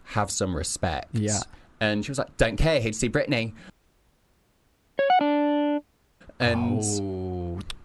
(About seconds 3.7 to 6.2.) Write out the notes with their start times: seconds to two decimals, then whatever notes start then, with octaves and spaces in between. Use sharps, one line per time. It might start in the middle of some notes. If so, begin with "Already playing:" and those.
4.99 C#5
5.10 F#5
5.21 D4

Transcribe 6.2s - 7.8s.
And Oh.